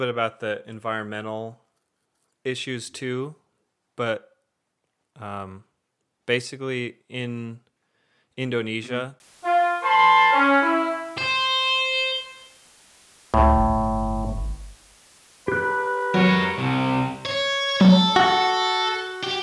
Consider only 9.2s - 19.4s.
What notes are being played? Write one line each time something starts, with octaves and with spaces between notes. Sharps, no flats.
F4
A#4 C5 A5 B5 C6
C#4
E4
C5
C#2 A2
G1
G4 B4 F#6
F#3 A#4 C#5
C2 C3
C#5
F#3 A4
F#4
G4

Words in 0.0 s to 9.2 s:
bit about the environmental issues too, but um, basically in Indonesia,